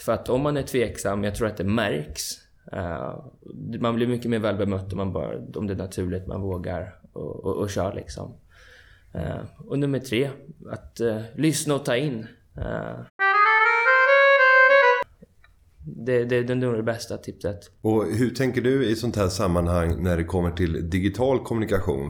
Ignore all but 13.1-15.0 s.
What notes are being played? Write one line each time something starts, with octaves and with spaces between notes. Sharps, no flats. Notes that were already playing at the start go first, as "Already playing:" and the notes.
G4
G#4
A4
A4
A#4
C5
C#5
C5
C#5
B4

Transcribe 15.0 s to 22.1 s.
Det, det, det är nog det bästa tipset. Och hur tänker du i sånt här sammanhang när det kommer till digital kommunikation?